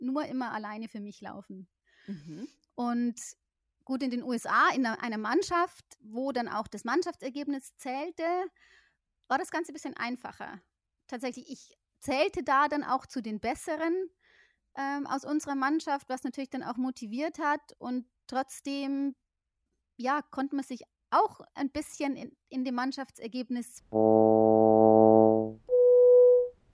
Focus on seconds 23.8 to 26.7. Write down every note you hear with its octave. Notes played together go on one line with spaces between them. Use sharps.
A2
B4